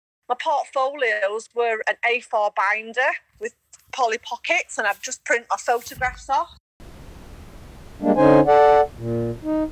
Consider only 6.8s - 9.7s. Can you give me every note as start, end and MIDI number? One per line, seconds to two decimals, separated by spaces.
8.02 8.12 55
8.02 8.12 56
8.02 8.12 58
8.02 8.12 62
8.17 8.40 50
8.17 8.40 61
8.17 8.40 63
8.17 8.40 72
8.17 8.40 80
8.47 8.81 69
8.47 8.81 74
8.47 8.81 78
8.97 9.31 46
9.44 9.63 63